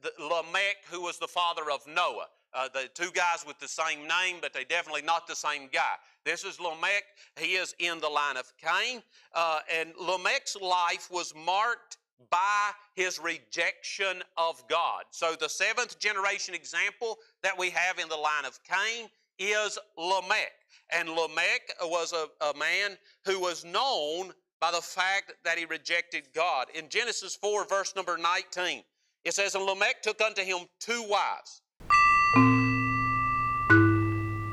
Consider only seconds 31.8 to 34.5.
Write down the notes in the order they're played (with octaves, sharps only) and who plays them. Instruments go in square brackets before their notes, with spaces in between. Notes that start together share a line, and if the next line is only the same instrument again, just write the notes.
[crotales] D6 B6 E7
[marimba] A#2 C4
G#2 E4 F#6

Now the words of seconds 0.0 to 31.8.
Lamech, who was the father of Noah. Uh, the two guys with the same name, but they definitely not the same guy. This is Lamech. He is in the line of Cain. Uh, and Lamech's life was marked by his rejection of God. So the seventh generation example that we have in the line of Cain is Lamech. And Lamech was a, a man who was known by the fact that he rejected God. In Genesis 4, verse number 19, it says, And Lamech took unto him two wives.